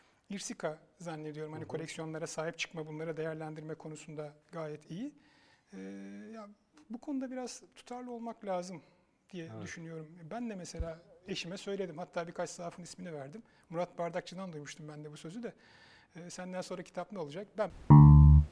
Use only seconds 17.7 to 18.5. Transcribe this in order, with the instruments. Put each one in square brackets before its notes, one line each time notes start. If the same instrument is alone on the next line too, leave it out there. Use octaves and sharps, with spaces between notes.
[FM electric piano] D2